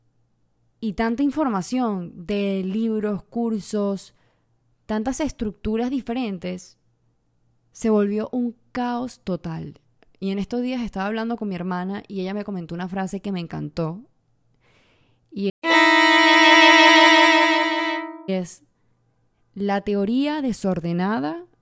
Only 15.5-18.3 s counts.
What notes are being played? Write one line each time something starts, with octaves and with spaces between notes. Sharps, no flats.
D#4 E4